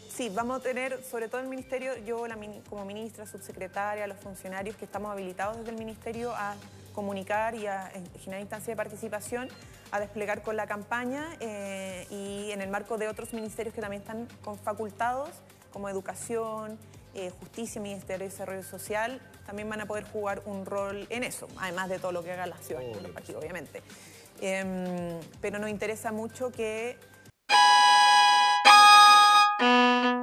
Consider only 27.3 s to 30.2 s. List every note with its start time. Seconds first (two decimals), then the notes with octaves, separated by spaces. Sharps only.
27.50 G#5 B5
28.65 G#5 D#6
29.59 B3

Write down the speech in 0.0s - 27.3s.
Sí, vamos a tener, sobre todo el ministerio, yo la mini- como ministra, subsecretaria, los funcionarios que estamos habilitados desde el ministerio a comunicar y a eh, generar instancias de participación, a desplegar con la campaña eh, y en el marco de otros ministerios que también están con facultados, como educación, eh, justicia, Ministerio de Desarrollo Social, también van a poder jugar un rol en eso, además de todo lo que haga la ciudad, los partidos, obviamente. Em, pero nos interesa mucho que